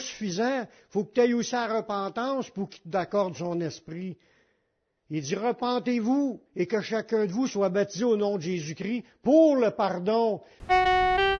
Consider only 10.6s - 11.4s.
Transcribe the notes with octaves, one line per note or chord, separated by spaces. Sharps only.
F#4
F#4
G4